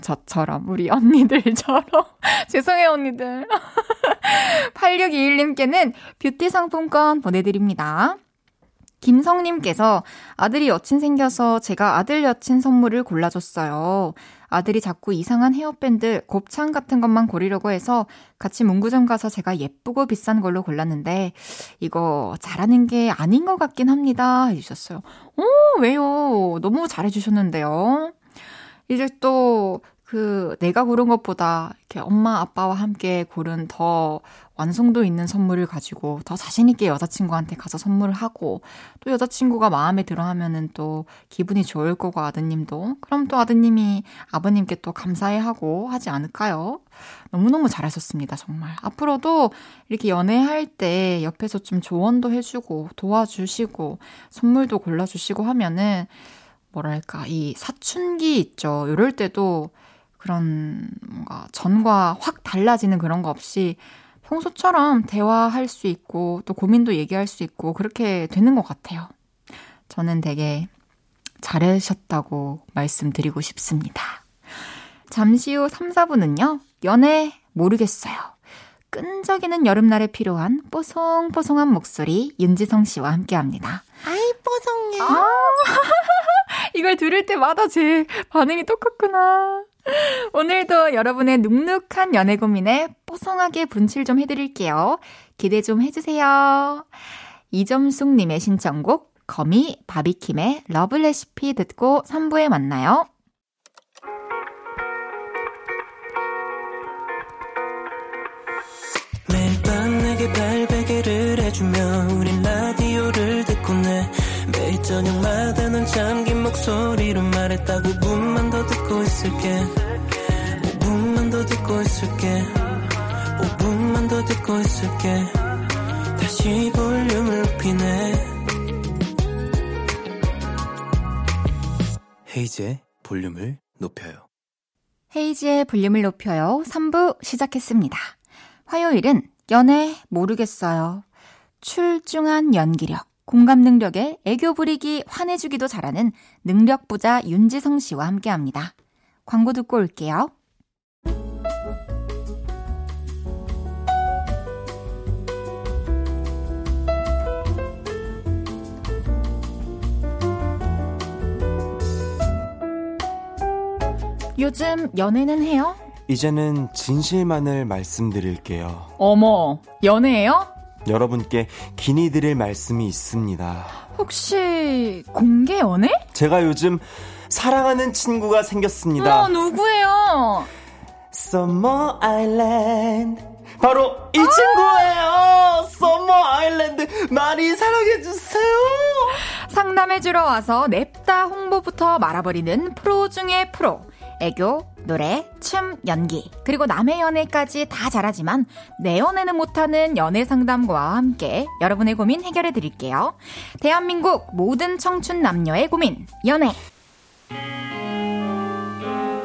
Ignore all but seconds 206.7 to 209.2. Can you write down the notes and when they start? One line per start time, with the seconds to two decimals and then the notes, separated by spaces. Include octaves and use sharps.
207.31 B2 C#4 G#4
207.71 G#2 G#3 F4
208.21 G4 D5
208.81 G#3 A3 C4 G#4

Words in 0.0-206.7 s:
저처럼, 우리 언니들처럼. 죄송해요, 언니들. 8621님께는 뷰티 상품권 보내드립니다. 김성님께서 아들이 여친 생겨서 제가 아들 여친 선물을 골라줬어요. 아들이 자꾸 이상한 헤어밴드, 곱창 같은 것만 고르려고 해서 같이 문구점 가서 제가 예쁘고 비싼 걸로 골랐는데 이거 잘하는 게 아닌 것 같긴 합니다. 해주셨어요. 오, 왜요? 너무 잘해주셨는데요. 이제 또 그 내가 고른 것보다 이렇게 엄마 아빠와 함께 고른 더 완성도 있는 선물을 가지고 더 자신 있게 여자친구한테 가서 선물을 하고 또 여자친구가 마음에 들어 하면은 또 기분이 좋을 거고 아드님도 그럼 또 아드님이 아버님께 또 감사해 하고 하지 않을까요? 너무너무 잘하셨습니다, 정말. 앞으로도 이렇게 연애할 때 옆에서 좀 조언도 해주고 도와주시고 선물도 골라주시고 하면은 뭐랄까, 이 사춘기 있죠. 이럴 때도 그런 뭔가 전과 확 달라지는 그런 거 없이 평소처럼 대화할 수 있고 또 고민도 얘기할 수 있고 그렇게 되는 것 같아요. 저는 되게 잘하셨다고 말씀드리고 싶습니다. 잠시 후 3, 4분은요, 연애 모르겠어요. 끈적이는 여름날에 필요한 뽀송뽀송한 목소리 윤지성 씨와 함께 합니다. 아이, 뽀송해. 아, 이걸 들을 때마다 제 반응이 똑같구나. 오늘도 여러분의 눅눅한 연애 고민에 뽀송하게 분칠 좀 해드릴게요. 기대 좀 해주세요. 이점숙님의 신청곡, 거미 바비킴의 러블 레시피 듣고 3부에 만나요. 매일 밤 내게 발베개를 해주며 우린 라디오를 듣고 내 매일 저녁마다 넌 잠긴 목소리로 말했다 5분만 더 듣고 있을게 5분만 더 듣고 있을게 5분만 더 듣고 있을게 다시 볼륨을 높이네 헤이즈의 볼륨을 높여요 헤이지의 볼륨을 높여요. 3부 시작했습니다. 화요일은 연애 모르겠어요. 출중한 연기력, 공감 능력에 애교 부리기, 화내주기도 잘하는 능력 부자 윤지성 씨와 함께 합니다. 광고 듣고 올게요. 요즘 연애는 해요? 이제는 진실만을 말씀드릴게요. 어머, 연애예요? 여러분께 기니 드릴 말씀이 있습니다. 혹시 공개 연애? 제가 요즘 사랑하는 친구가 생겼습니다. 어, 누구예요? Summer Island. 바로 이 친구예요. Summer Island 많이 사랑해 주세요. 상담해 주러 와서 냅다 홍보부터 말아버리는 프로 중의 프로. 애교, 노래, 춤, 연기, 그리고 남의 연애까지 다 잘하지만 내 연애는 못하는 연애 상담과 함께 여러분의 고민 해결해 드릴게요. 대한민국 모든 청춘 남녀의 고민, 연애.